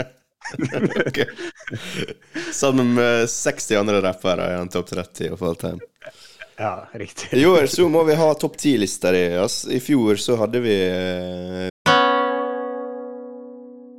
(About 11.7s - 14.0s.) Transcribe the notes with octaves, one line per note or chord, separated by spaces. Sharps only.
B3 C#4